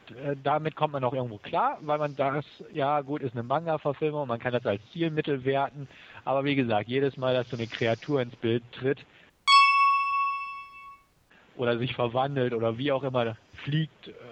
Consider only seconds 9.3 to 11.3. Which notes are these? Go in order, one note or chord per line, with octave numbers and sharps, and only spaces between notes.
C#6 E7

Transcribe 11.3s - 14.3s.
oder sich verwandelt oder wie auch immer fliegt, äh,